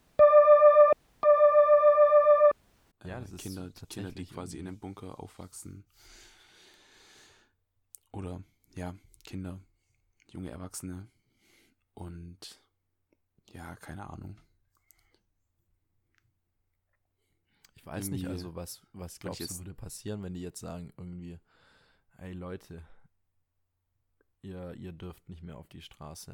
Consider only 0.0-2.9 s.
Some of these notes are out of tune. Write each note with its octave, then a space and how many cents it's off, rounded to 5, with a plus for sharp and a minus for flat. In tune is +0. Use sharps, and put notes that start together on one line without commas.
D5 +20
D5 +15